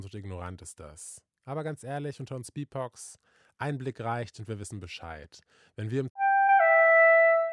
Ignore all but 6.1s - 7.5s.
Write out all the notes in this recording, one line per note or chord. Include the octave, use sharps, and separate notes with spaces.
G5
G5
E5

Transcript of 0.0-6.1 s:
und ignorant ist das. Aber ganz ehrlich, unter uns Beepox, ein Blick reicht und wir wissen Bescheid. Wenn wir im